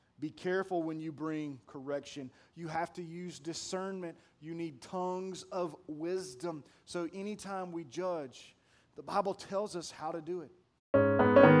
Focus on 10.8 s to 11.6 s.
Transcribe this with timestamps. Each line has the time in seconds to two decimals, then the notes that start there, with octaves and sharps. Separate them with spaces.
10.94 G#2 C#4
11.19 G#2 B3
11.36 C#4
11.43 D#3 B3